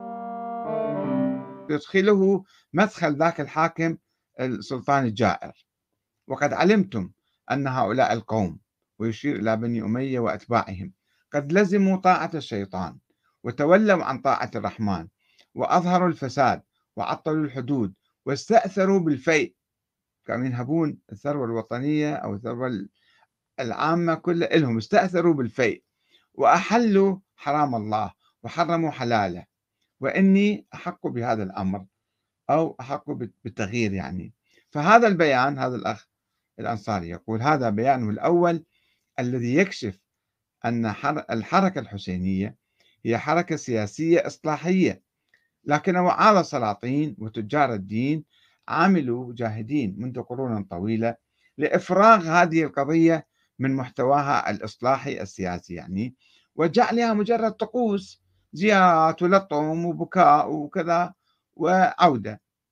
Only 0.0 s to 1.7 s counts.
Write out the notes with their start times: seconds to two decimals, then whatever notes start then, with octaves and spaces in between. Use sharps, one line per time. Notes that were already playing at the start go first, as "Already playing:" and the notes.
Already playing: G3 A#3
0.64 D#3 A3
0.84 D3
0.94 G3
1.03 C3